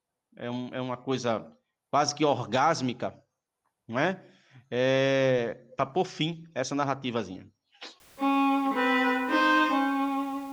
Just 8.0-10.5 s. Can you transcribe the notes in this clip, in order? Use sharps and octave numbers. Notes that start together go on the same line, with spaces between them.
C#4
C4 B4
D#4 C5
C#4